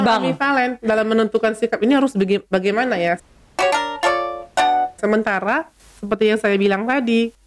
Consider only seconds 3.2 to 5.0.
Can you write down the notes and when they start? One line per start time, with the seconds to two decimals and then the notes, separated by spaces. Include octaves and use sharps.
3.59 F#4 G4 C#5
3.72 D4 A#4
4.03 F4 A4 C#5 D5
4.57 B2 D4 F#5